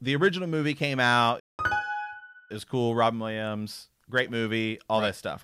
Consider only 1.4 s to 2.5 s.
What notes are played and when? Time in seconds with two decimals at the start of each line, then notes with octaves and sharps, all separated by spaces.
1.59 D#6
1.65 F#6
1.71 G#5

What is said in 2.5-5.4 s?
It was cool. Robin Williams, great movie, all Right. that stuff,